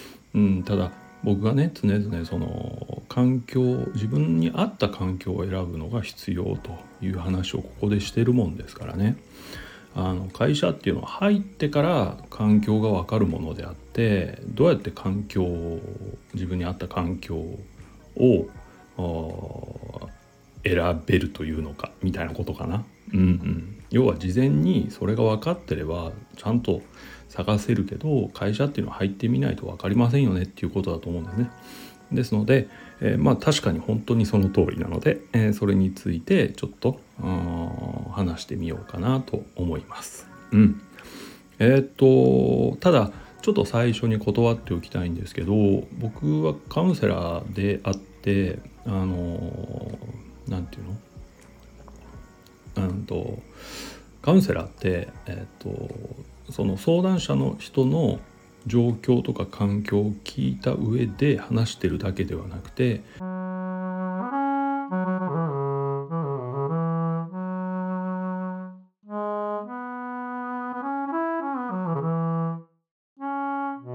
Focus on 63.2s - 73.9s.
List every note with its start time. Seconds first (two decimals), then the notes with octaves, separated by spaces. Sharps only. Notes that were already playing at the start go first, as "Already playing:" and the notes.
Already playing: F#3
64.22 B3
64.31 C#4
64.91 F#3
65.05 F#3
65.20 F#3
65.29 C#3
65.34 E3
65.49 C#3
66.09 E3
66.24 C#3
66.39 B2
66.53 C#3
66.69 E3
67.27 F#3
69.05 G#3
69.64 B3
70.74 B3
70.83 C#4
71.07 C#4
71.12 E4
71.41 C#4
71.57 B3
71.71 F#3
71.86 E3
71.95 C#3
72.01 E3
73.19 C#4
73.78 B2